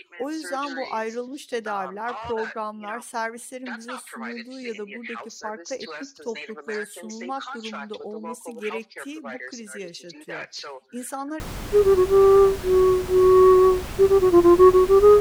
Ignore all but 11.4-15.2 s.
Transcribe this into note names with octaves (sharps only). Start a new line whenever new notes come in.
G#4
G4
F#4
G4
F#4
F#4
G4
G4
F#4
F4
F4
F#4
F#4
G4
G#4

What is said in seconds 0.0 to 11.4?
O yüzden bu ayrılmış tedaviler, programlar, servislerin bize sunulduğu ya da buradaki farklı etik topluluklara sunulmak durumunda olması gerektiği bu krizi yaşatıyor. İnsanlar